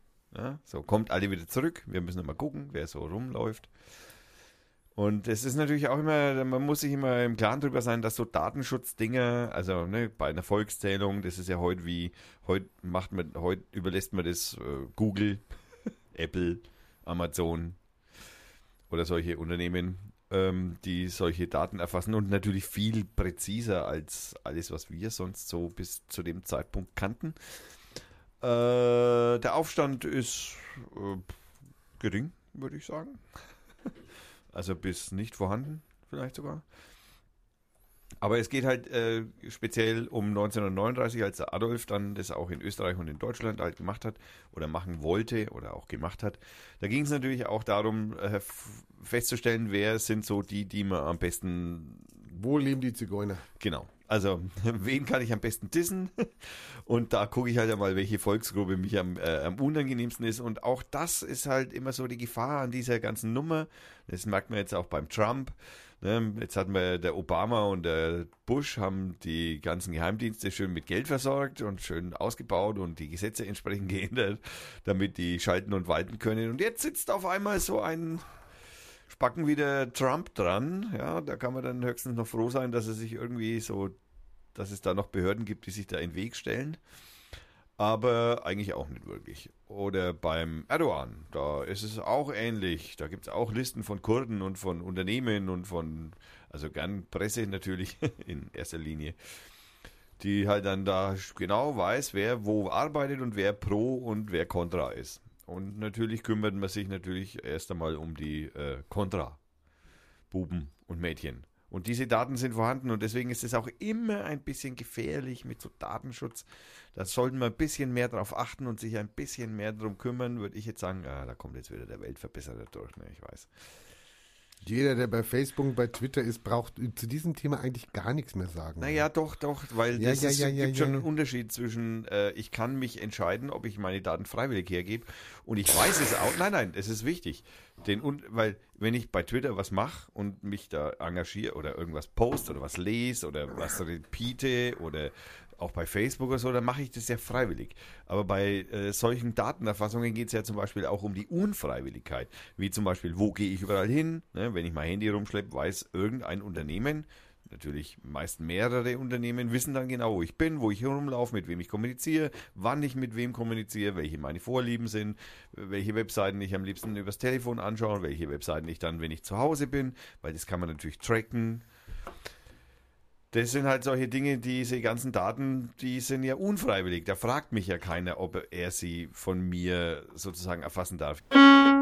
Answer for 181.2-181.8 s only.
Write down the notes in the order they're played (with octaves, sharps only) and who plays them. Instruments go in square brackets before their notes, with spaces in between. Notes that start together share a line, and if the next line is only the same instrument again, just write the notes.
[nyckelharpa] C#4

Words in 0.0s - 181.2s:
Ja, so, kommt alle wieder zurück. Wir müssen mal gucken, wer so rumläuft. Und es ist natürlich auch immer, man muss sich immer im Klaren drüber sein, dass so Datenschutzdinger, also ne, bei einer Volkszählung, das ist ja heute wie, heute macht man, heute überlässt man das äh, Google, Apple, Amazon oder solche Unternehmen, die solche Daten erfassen und natürlich viel präziser als alles, was wir sonst so bis zu dem Zeitpunkt kannten. Äh, der Aufstand ist äh, gering, würde ich sagen. Also bis nicht vorhanden, vielleicht sogar. Aber es geht halt äh, speziell um 1939, als der Adolf dann das auch in Österreich und in Deutschland halt gemacht hat oder machen wollte oder auch gemacht hat. Da ging es natürlich auch darum, äh, festzustellen, wer sind so die, die man am besten Wo leben die Zigeuner? Genau. Also, wen kann ich am besten dissen? Und da gucke ich halt einmal, welche Volksgruppe mich am, äh, am unangenehmsten ist. Und auch das ist halt immer so die Gefahr an dieser ganzen Nummer. Das merkt man jetzt auch beim Trump. Ne? Jetzt hatten wir der Obama und der Bush haben die ganzen Geheimdienste schön mit Geld versorgt und schön ausgebaut und die Gesetze entsprechend geändert, damit die schalten und walten können. Und jetzt sitzt auf einmal so ein Spacken wieder Trump dran. Ja, da kann man dann höchstens noch froh sein, dass er sich irgendwie so, dass es da noch Behörden gibt, die sich da in den Weg stellen. Aber eigentlich auch nicht wirklich. Oder beim Erdogan, da ist es auch ähnlich. Da gibt es auch Listen von Kurden und von Unternehmen und von, also gern Presse natürlich in erster Linie, die halt dann da genau weiß, wer wo arbeitet und wer pro und wer contra ist. Und natürlich kümmert man sich natürlich erst einmal um die äh, Contra-Buben und Mädchen. Und diese Daten sind vorhanden und deswegen ist es auch immer ein bisschen gefährlich mit so Datenschutz. Da sollten wir ein bisschen mehr drauf achten und sich ein bisschen mehr darum kümmern, würde ich jetzt sagen, ah, da kommt jetzt wieder der Weltverbesserer durch, ne, ich weiß. Jeder, der bei Facebook bei Twitter ist, braucht zu diesem Thema eigentlich gar nichts mehr sagen. Naja, doch, doch, weil Ja, es ja, ist, ja, gibt schon einen Unterschied zwischen, äh, ich kann mich entscheiden, ob ich meine Daten freiwillig hergebe und ich weiß es auch. Nein, nein, es ist wichtig. Den, und, weil, wenn ich bei Twitter was mache und mich da engagiere oder irgendwas post oder was lese oder was repeate oder auch bei Facebook oder so, dann mache ich das ja freiwillig. Aber bei äh, solchen Datenerfassungen geht es ja zum Beispiel auch um die Unfreiwilligkeit. Wie zum Beispiel, wo gehe ich überall hin? Ne, wenn ich mein Handy rumschleppe, weiß irgendein Unternehmen, natürlich meist mehrere Unternehmen, wissen dann genau, wo ich bin, wo ich herumlaufe, mit wem ich kommuniziere, wann ich mit wem kommuniziere, welche meine Vorlieben sind, welche Webseiten ich am liebsten übers Telefon anschaue, welche Webseiten ich dann, wenn ich zu Hause bin, weil das kann man natürlich tracken. Das sind halt solche Dinge, diese ganzen Daten, die sind ja unfreiwillig. Da fragt mich ja keiner, ob er sie von mir sozusagen erfassen darf.